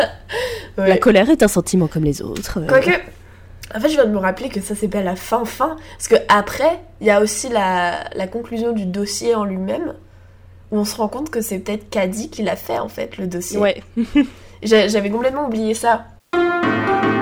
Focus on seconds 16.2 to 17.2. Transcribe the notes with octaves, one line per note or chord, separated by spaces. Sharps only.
F4
A2
G4
A2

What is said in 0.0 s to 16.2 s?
Ouais. La colère est un sentiment comme les autres. euh. Quoique, en fait, je viens de me rappeler que ça, c'est pas la fin fin. Parce que après, il y a aussi la, la conclusion du dossier en lui-même, où on se rend compte que c'est peut-être Caddy qui l'a fait, en fait, le dossier. Ouais. J'a- J'avais complètement oublié ça.